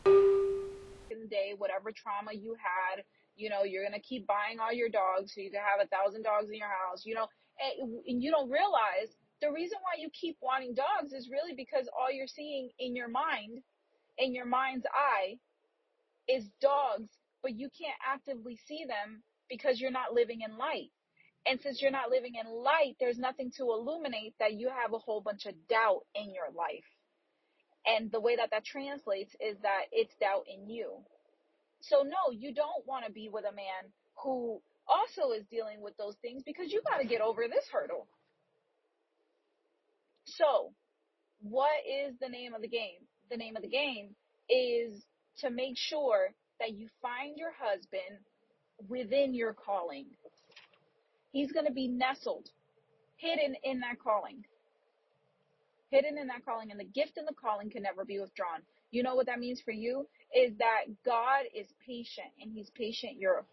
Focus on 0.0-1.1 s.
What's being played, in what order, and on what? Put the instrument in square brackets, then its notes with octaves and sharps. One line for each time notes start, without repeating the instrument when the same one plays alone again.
[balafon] G4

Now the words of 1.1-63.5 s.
in the day, whatever trauma you had, you know, you're going to keep buying all your dogs so you can have a thousand dogs in your house, you know, and, and you don't realize the reason why you keep wanting dogs is really because all you're seeing in your mind, in your mind's eye, is dogs, but you can't actively see them because you're not living in light. And since you're not living in light, there's nothing to illuminate that you have a whole bunch of doubt in your life. And the way that that translates is that it's doubt in you. So no, you don't want to be with a man who also is dealing with those things because you got to get over this hurdle. So, what is the name of the game? The name of the game is to make sure that you find your husband within your calling. He's going to be nestled, hidden in that calling. Hidden in that calling, and the gift and the calling can never be withdrawn. You know what that means for you? Is that God is patient, and He's patient your